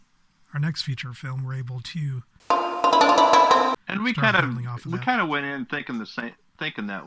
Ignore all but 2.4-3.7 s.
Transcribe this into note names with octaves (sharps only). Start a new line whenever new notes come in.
F4
F4
E4
D4
F4
E4
E4
C4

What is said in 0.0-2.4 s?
our next feature film we're able to.